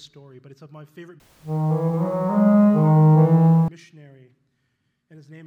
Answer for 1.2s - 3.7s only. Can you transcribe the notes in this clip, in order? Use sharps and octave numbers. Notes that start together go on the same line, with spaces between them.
D#3
E3
E3
F#3
G#3
D#3
E3